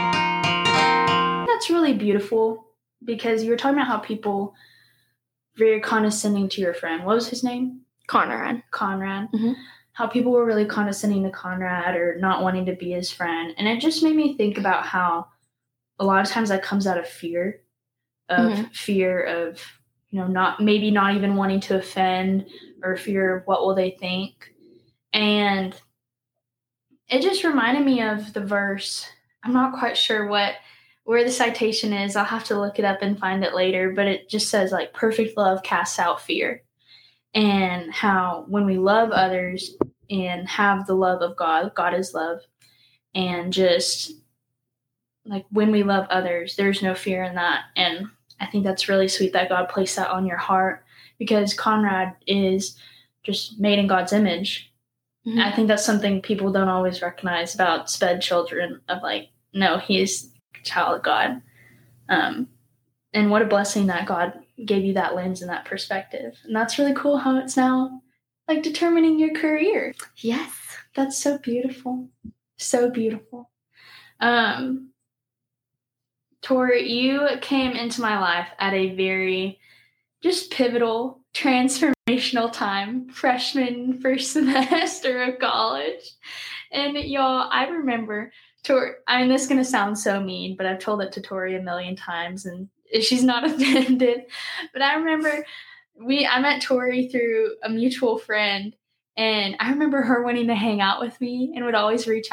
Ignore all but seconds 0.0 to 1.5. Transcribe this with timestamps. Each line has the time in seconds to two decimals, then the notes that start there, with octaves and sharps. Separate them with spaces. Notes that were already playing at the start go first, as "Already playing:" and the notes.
Already playing: F3 A#3 A#4
0.13 D#4
0.44 F3
0.65 A#4
0.74 C4 D#4 C5
1.07 F3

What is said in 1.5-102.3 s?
that's really beautiful because you were talking about how people very condescending to your friend. What was his name? Conrad. Conrad. Mm-hmm how people were really condescending to Conrad or not wanting to be his friend. And it just made me think about how a lot of times that comes out of fear of mm-hmm. fear of you know not maybe not even wanting to offend or fear of what will they think. And it just reminded me of the verse i'm not quite sure what where the citation is. I'll have to look it up and find it later but it just says like perfect love casts out fear. And how when we love others and have the love of God, God is love, and just like when we love others, there's no fear in that. And I think that's really sweet that God placed that on your heart because Conrad is just made in God's image. Mm-hmm. I think that's something people don't always recognize about sped children of like, no, he is a child of God. Um, and what a blessing that God gave you that lens and that perspective. And that's really cool how it's now like determining your career. Yes. That's so beautiful. So beautiful. Um Tori, you came into my life at a very just pivotal, transformational time, freshman first semester of college. And y'all, I remember Tori, I mean, this is going to sound so mean, but I've told it to Tori a million times and she's not offended. But I remember we I met Tori through a mutual friend and I remember her wanting to hang out with me and would always reach